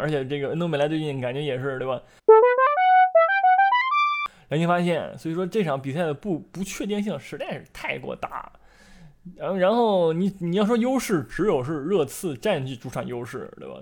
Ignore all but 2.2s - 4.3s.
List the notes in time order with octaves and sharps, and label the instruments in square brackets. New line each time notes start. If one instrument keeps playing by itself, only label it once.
[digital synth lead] A4
B4
C5
D5
F#5
E5
G5
F#5
G5
B5
C6
D6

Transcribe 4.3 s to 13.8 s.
良心发现，所以说这场比赛的不不确定性实在是太过大了。然后然后你你要说优势，只有是热刺占据主场优势，对吧？